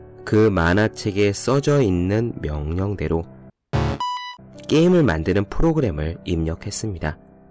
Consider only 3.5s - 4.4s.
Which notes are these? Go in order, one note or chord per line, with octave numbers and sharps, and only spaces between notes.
D2 A2 C#3
B5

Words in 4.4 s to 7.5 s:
게임을 만드는 프로그램을 입력했습니다.